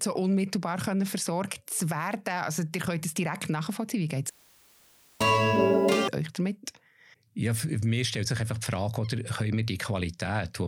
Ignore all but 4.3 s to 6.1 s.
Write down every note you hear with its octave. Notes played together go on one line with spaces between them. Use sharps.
A2 A3 E4 C#5
G3 A3 C#4
F4 G4